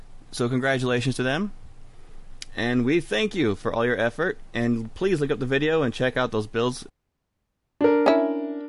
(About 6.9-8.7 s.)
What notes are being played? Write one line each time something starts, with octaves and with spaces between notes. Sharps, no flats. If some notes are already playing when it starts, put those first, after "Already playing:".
D4 A#4
C#4 E4